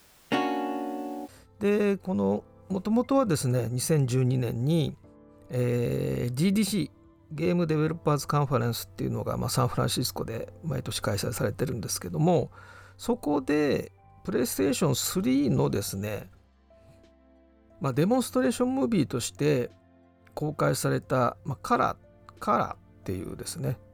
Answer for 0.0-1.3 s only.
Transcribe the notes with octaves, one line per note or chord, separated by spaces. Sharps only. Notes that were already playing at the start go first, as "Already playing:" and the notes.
A#3 C#4 D4 F#4